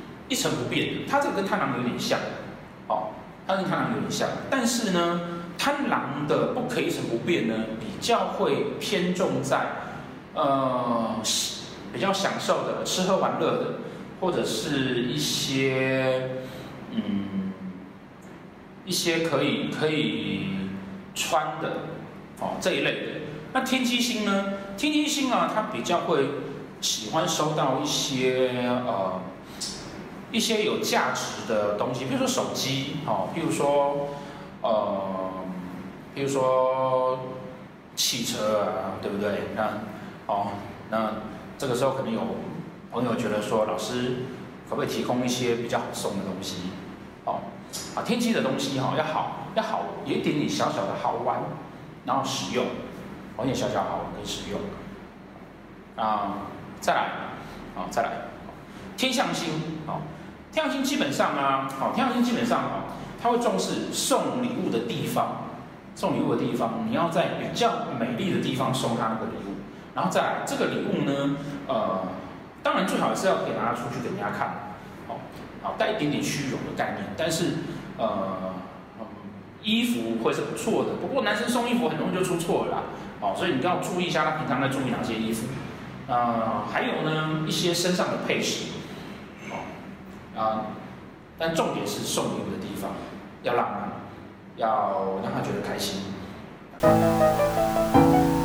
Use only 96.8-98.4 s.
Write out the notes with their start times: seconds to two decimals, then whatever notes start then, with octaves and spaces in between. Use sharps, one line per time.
96.83 A2 E3 D#5
97.02 E5
97.20 D#5
97.39 D5
97.57 E5
97.76 E5
97.94 E2 C#3 E3 G5
98.13 F#5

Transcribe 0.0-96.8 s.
一成不变的，它这个跟太阳有点像，哦，它跟太阳有点像，但是呢，贪狼的不可一成不变呢，比较会偏重在，呃。比较享受的，吃喝玩乐的，或者是一些嗯一些可以可以穿的哦这一类的。那天机星呢？天机星啊，它比较会喜欢收到一些呃一些有价值的东西，比如说手机哦，比如说呃，比如说汽车啊，对不对？那哦那。这个时候可能有朋友觉得说，老师可不可以提供一些比较好送的东西？哦，啊，天机的东西哈、哦、要好要好，有一点点小小的好玩，然后实用，有点小小好玩可以实用。啊，再来，啊，再来，天象星，啊，天象星基本上啊，好，天象星基本上啊，他会重视送礼物的地方，送礼物的地方，你要在比较美丽的地方送他那个礼物。然后再来这个礼物呢，呃，当然最好是要可以拿出去给人家看，好，好带一点点虚荣的概念。但是，呃，嗯衣服会是不错的。不过男生送衣服很容易就出错了啦，好，所以你要注意一下他平常在注意哪些衣服。呃，还有呢，一些身上的配饰，好，啊，但重点是送礼物的地方要浪漫，要让他觉得开心。